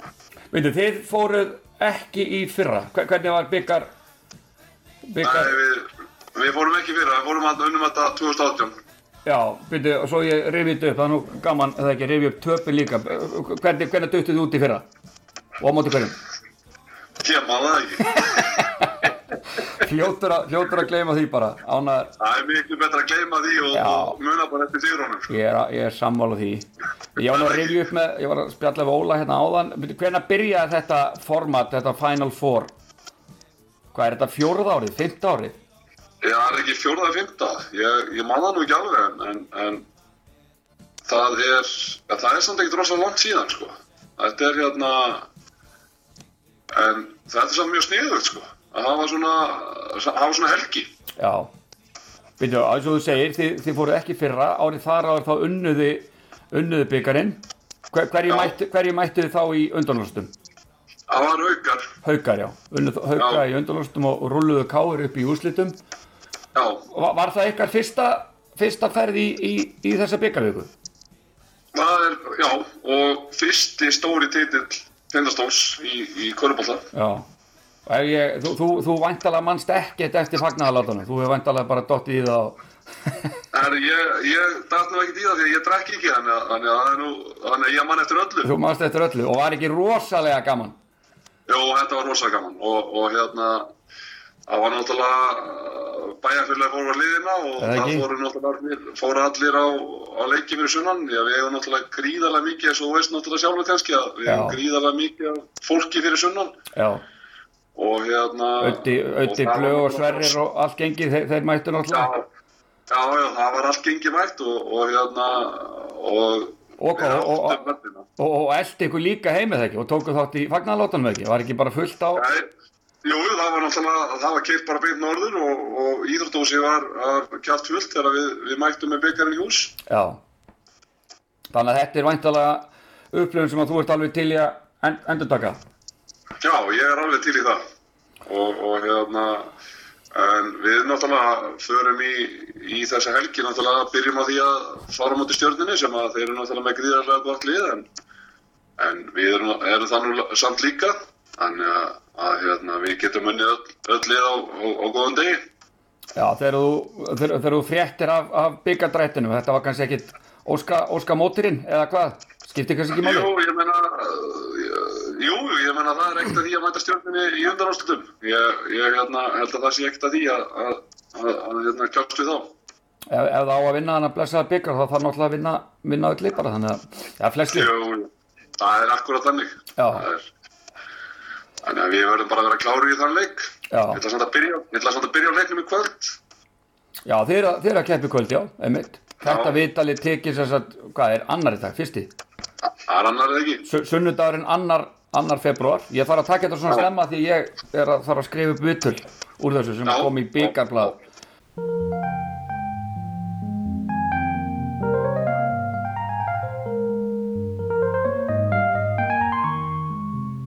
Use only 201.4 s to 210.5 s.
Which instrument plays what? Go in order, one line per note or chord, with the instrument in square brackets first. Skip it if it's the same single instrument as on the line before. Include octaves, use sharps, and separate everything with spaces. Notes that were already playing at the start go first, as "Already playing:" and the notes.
[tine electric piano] F3 A#4
A#4
F2 A#4
F5
C#3 G5
F2
G#3 G5
G#2
F3
G#2
G#3
F2
D#3 G#5
F2 G5
A#3
C3
G3 A#4
C5
C3 C#5
D#5
A#3 F5
G#2
G3 F5
G5
G#2 A#5
G#5
A#2 G5
F5
G5
A#2 C5
G#3 A#4
G#3
G#3
G2
F3 A#4
A#4
G2 C5
C5
A#3 C#5
G#2 D#5
G3 F5
G#2 D#5
A#3 G5
G#5
F2 A#5
C6
D#3 C#6
F2
G#3
C3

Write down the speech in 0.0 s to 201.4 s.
Veitu, þið fóruð ekki í fyrra. Hver- Hvernig var byggar, byggar, Nei, við, við fórum ekki fyrir, við fórum að unnum þetta 2018. já, veitu, og svo ég rifið þetta upp, það er nú gaman, eða ekki, rifið upp töpin líka. Hvernig, hvernig döttuð þið út í fyrra? Og á móti hverjum? Ég maður það ekki. Hljótur að, að gleyma því bara, ánæður. Það er miklu betra að gleyma því og, og muna bara eftir sigrónum. Ég er, er sammála því. Ég var nú að rifja upp með, ég var að spjalla við Óla hérna áðan. Hvernig byrjaði þetta format, þetta Final Four? Hvað er þetta fjórða árið, fymta árið? Já, það er ekki fjórða að fymta. Ég, ég man það nú ekki alveg en, en, en það er, ja, það er samt ekkert rosalega langt síðan, sko. Þetta er hérna, en þetta er samt mjög sniðugt, sko. Að hafa svona, hafa svona helgi. Já. Veitu, eins og þú segir, þið, þið fóruð ekki fyrra, árið þar árið þá unnuði, unnuði byggarinn. Hver, hverju, mættu, hverju mættu þið þá í undanlústum? Það var aukar, Haukar, já. Unnuð hauka Já. í undanlústum og, rulluðu káir upp í úrslitum. já, Var, var það ykkar fyrsta, fyrsta ferð í, í, í þessa byggarviku? það er, já, og fyrsti stóri titill tindastóls í, í Körubólta. Já, ég, þú, þú, þú væntalega mannst ekkert eftir fagnaðalátunum, þú hefur væntalega bara dottið í það. Er, ég, ég dætt nú ekkert í það því að ég drekki ekki, þannig að, er ég man eftir öllu. þú mannst eftir öllu og var ekki rosalega gaman. Jó, þetta var rosa gaman og, og hérna, það var náttúrulega bæjarfélagi fóru á liðina og Það fóru náttúrulega fóru allir á, á leiki fyrir sunnan. Já, við hefum náttúrulega gríðarlega mikið, eins og þú veist náttúrulega sjálfur kannski, að við Já. hefum gríðarlega mikið fólki fyrir sunnan Já, og hérna... Var Blöð og Sverrir og allt gengið, þeir, þeir mættu náttúrulega. já, já, það var allt gengið mætt og, og hérna, og... Og- eldi ykkur líka heimið ekki og tóku þátt í fagnaðalátunum ekki, var ekki bara fullt á... Nei, jú, það var náttúrulega, það var keitt bara beint norður og, og íþróttúsi var, kjátt fullt þegar við, við mættum með byggarinn í hús. Já, þannig að þetta er væntalega upplifun sem að þú ert alveg til í að end, endurtaka. Já, ég er alveg til í það. Og, og hérna, en við náttúrulega förum í, í þessa helgi náttúrulega byrjum á því að fara á móti stjörninni sem að þeir eru náttúrulega með gríðarlega gott lið en, en við erum, erum það nú samt líka. Þannig að, að hérna, við getum unnið öll, öll lið á, á, á góðan degi. Já, þegar þú, þegar, þegar þú fréttir af, af byggardrættinu, þetta var kannski ekkit óska, óska móturinn eða hvað? Skiptir kannski ekki máli? Jú, ég meina, jú, ég meina það er ekkert að því að mæta stjórninni í undanáslutum. Ég, ég hérna, held að það sé ekkert að því að, að, að, að hérna, kjást við þá. Ef, ef það á að vinna hann að blessa byggar þá þarf náttúrulega að vinna, vinna öll bara þannig að, já, flestir. Jú, það er akkurat þannig. Já. Þannig að við verðum bara að vera klári í þann leik. Já. Ég ætla samt að byrja, ég ætla samt að byrja á leiknum í kvöld. Já, þeir þeir að keppi kvöld, já, einmitt. Þetta viðtalið tekið þess að, hvað er, annar í dag, fyrsti? Það er annar eða ekki. Su- Sunnudagurinn annar, annar februar. Ég þarf að taka þetta svona stemma því ég er að þarf að skrifa upp viðtöl úr þessu sem kom í byggarblad.